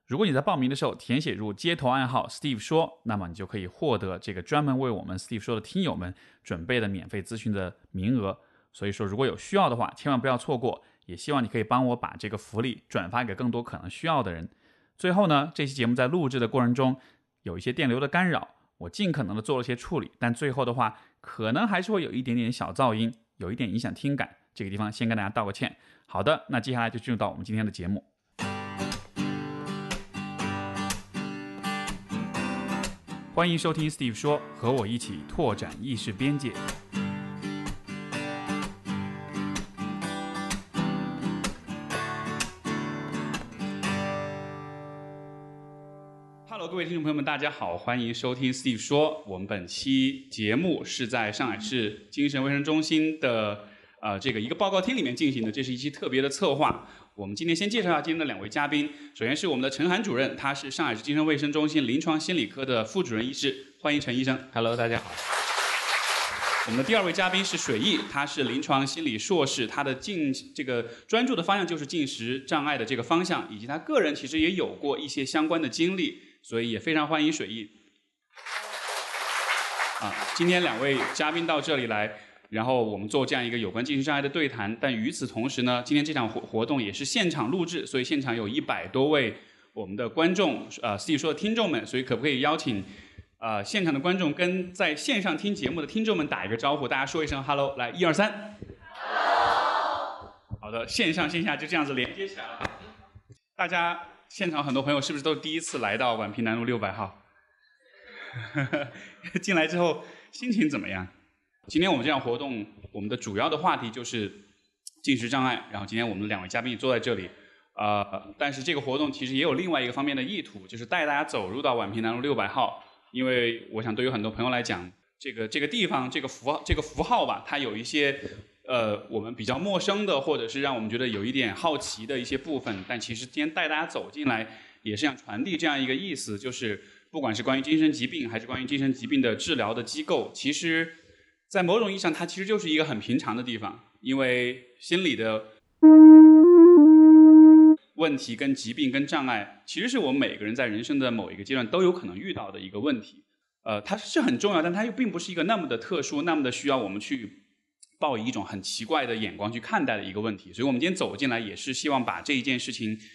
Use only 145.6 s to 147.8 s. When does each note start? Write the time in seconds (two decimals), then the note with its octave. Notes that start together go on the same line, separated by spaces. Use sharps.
145.82 D#4
146.44 F4
146.58 E4
146.65 F4
146.77 D4
146.85 D#4